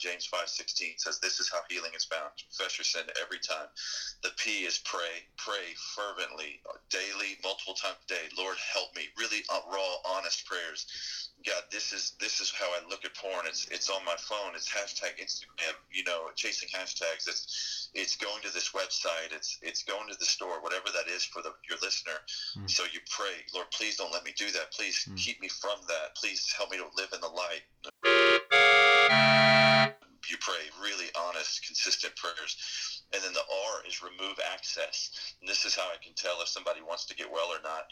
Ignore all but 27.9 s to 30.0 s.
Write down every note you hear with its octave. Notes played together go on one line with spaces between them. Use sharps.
F4 G4 G#4 A#4 C#5
G#4 A#4 C#5 F5 F#5 D6
C#3 A3 E5 G5 F6